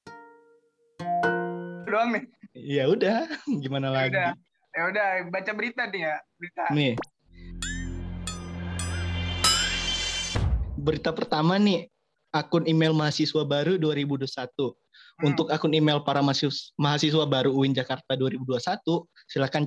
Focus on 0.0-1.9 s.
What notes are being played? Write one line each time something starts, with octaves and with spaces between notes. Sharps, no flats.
A#4
F3
F3 A#4 C5 F#6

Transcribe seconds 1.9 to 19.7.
doang nih Ya udah, gimana Ya lagi? udah ya udah baca berita nih ya berita Nih. Berita pertama nih, akun email mahasiswa baru 2021. Hmm. Untuk akun email para mahasiswa, mahasiswa baru UIN Jakarta 2021, silakan